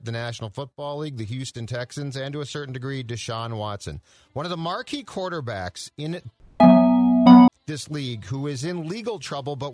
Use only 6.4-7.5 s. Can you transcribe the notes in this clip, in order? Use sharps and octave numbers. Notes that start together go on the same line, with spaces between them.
F#3 B3 E5 G#5
F#3 B3 F#5 B5